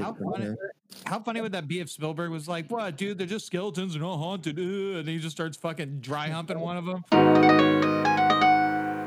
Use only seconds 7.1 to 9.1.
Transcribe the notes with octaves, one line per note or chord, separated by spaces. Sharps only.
G#2 D#3 B3 D#4 F#4
D#5
F#5
D#5
C#5
D#5
G#5
F#5
D#5
F#5